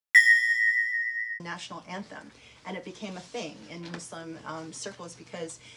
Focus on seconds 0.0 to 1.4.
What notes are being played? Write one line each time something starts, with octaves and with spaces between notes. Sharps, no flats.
A#6 B6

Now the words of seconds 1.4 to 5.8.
national anthem. And it became a thing in Muslim um, circles because